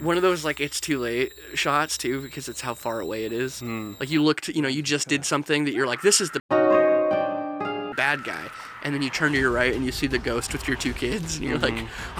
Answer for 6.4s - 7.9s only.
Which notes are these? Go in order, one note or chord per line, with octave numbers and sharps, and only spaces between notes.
C#4 D#4 F#4
C5 C#5 D#5
D4 G5
G#4 F5